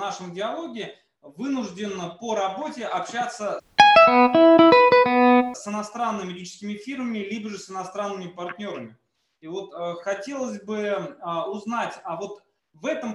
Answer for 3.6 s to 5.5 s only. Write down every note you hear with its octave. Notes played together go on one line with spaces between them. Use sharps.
G#5
E5
B3
E4
E4
B4
B4
B3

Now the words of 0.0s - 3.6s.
нашем диалоге, вынужден по работе общаться